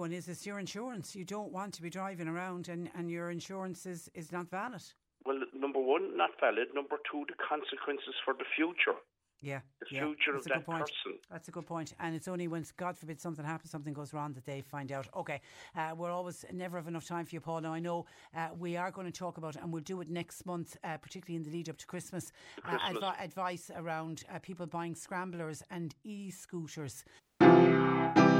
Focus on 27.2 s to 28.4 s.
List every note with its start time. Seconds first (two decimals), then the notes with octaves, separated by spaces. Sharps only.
27.41 C2 C3 E3 F3 F4
28.16 C3 E3 G3 G4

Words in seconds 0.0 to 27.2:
one is it's your insurance. You don't want to be driving around and, and your insurance is, is not valid. Well, number one, not valid. Number two, the consequences for the future. Yeah, the yeah, future of that person. That's a good point. And it's only when, God forbid, something happens, something goes wrong, that they find out. Okay, uh, we're always never have enough time for you, Paul. Now, I know uh, we are going to talk about and we'll do it next month, uh, particularly in the lead up to Christmas. Uh, Christmas. Advi- advice around uh, people buying scramblers and e scooters.